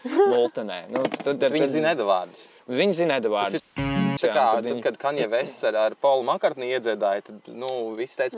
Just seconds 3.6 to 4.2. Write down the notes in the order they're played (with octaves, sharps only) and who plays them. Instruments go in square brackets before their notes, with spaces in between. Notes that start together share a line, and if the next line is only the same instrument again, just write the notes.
[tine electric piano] G#1 [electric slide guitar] C#3
[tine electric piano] F#3 A3